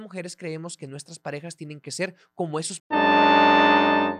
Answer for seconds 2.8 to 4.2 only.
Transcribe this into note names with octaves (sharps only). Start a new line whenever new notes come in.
F#2 G#3 D4 D#4 A5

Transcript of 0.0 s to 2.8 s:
mujeres creemos que nuestras parejas tienen que ser como esos